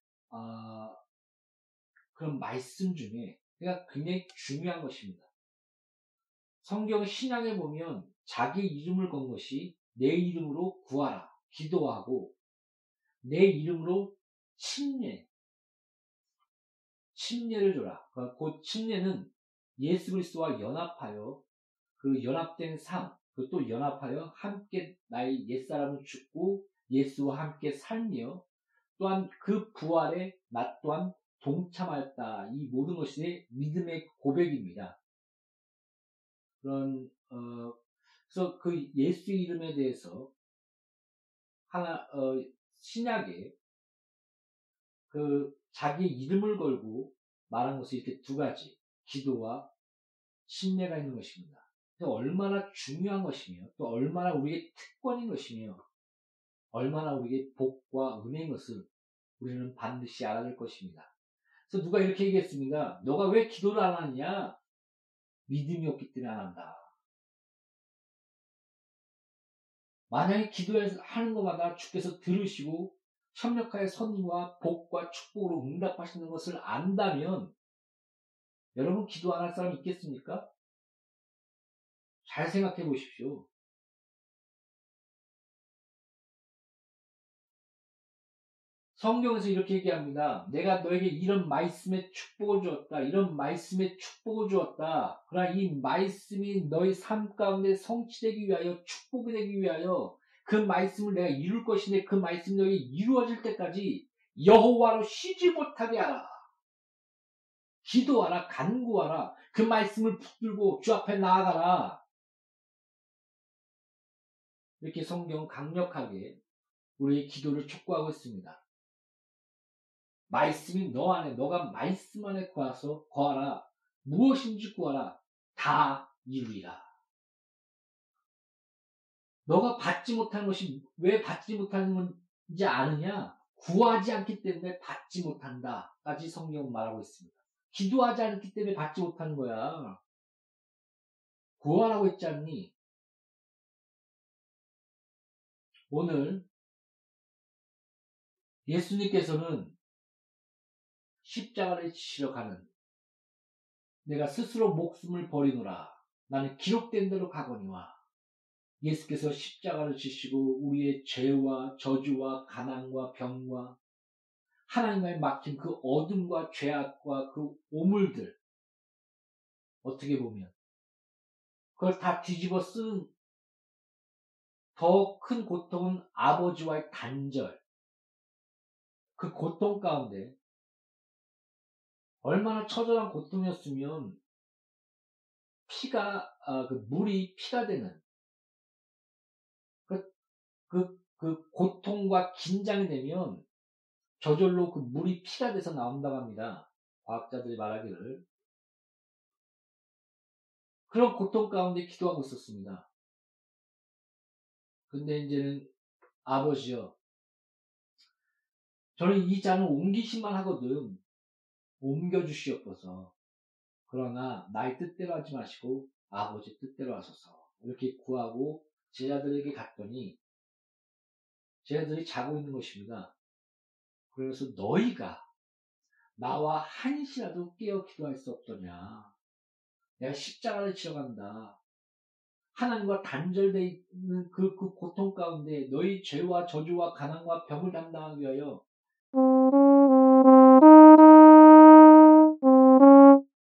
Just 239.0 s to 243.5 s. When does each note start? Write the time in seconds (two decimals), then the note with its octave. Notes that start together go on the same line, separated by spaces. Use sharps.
239.16 C4
239.52 C#4
239.88 C4
240.24 C4
240.61 D#4
240.98 D#4
242.44 C4
242.80 C#4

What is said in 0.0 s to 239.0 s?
어, 그런 말씀 중에 그러니까 굉장히 중요한 것입니다. 성경 신약에 보면 자기 이름을 건 것이 내 이름으로 구하라 기도하고 내 이름으로 침례 침례를 줘라. 그러니까 그 침례는 예수 그리스도와 연합하여 그 연합된 삶, 그 또 연합하여 함께 나의 옛사람을 죽고 예수와 함께 살며 또한 그 부활에 나 또한 동참하였다. 이 모든 것이 믿음의 고백입니다. 그런 어, 그래서 그 예수 이름에 대해서 하나 어, 신약에 그 자기 이름을 걸고 말한 것이 이렇게 두 가지. 기도와 신뢰가 있는 것입니다. 얼마나 중요한 것이며 또 얼마나 우리에게 특권인 것이며 얼마나 우리에게 복과 은혜인 것을 우리는 반드시 알아야 될 것입니다. 그래서 누가 이렇게 얘기했습니다. 너가 왜 기도를 안 하느냐? 믿음이 없기 때문에 안 한다. 만약에 기도하는 것마다 주께서 들으시고 협력하여 선과 복과 축복으로 응답하시는 것을 안다면 여러분 기도 안 할 사람 있겠습니까? 잘 생각해 보십시오. 성경에서 이렇게 얘기합니다. 내가 너에게 이런 말씀의 축복을 주었다. 이런 말씀의 축복을 주었다. 그러나 이 말씀이 너희 삶 가운데 성취되기 위하여 축복이 되기 위하여 그 말씀을 내가 이룰 것인데 그 말씀이 너에게 이루어질 때까지 여호와로 쉬지 못하게 하라. 기도하라, 간구하라, 그 말씀을 붙들고 주 앞에 나아가라. 이렇게 성경 강력하게 우리의 기도를 촉구하고 있습니다. 말씀이 너 안에, 너가 말씀 안에 구하서 구하라. 무엇인지 구하라. 다 이루리라. 너가 받지 못하는 것이 왜 받지 못하는 건지 아느냐? 구하지 않기 때문에 받지 못한다. 까지 성경은 말하고 있습니다. 기도하지 않기 때문에 받지 못하는 거야. 구하라고 했지 않니? 오늘 예수님께서는 십자가를 지시러 가는 내가 스스로 목숨을 버리노라. 나는 기록된 대로 가거니와 예수께서 십자가를 지시고 우리의 죄와 저주와 가난과 병과 하나님과의 막힌 그 어둠과 죄악과 그 오물들 어떻게 보면 그걸 다 뒤집어 쓴 더 큰 고통은 아버지와의 단절. 그 고통 가운데 얼마나 처절한 고통이었으면 피가 아, 그 물이 피가 되는 그, 그, 그 고통과 긴장이 되면 저절로 그 물이 피가 돼서 나온다고 합니다. 과학자들이 말하기를 그런 고통 가운데 기도하고 있었습니다. 근데 이제는 아버지요. 저는 이 잔을 옮기시만 하거든. 옮겨주시옵소서. 그러나 나의 뜻대로 하지 마시고 아버지 뜻대로 하소서. 이렇게 구하고 제자들에게 갔더니 제자들이 자고 있는 것입니다. 그래서 너희가 나와 한시라도 깨어 기도할 수 없더냐. 내가 십자가를 치러 간다. 하나님과 단절되어 있는 그, 그 고통 가운데 너희 죄와 저주와 가난과 병을 담당하기 위하여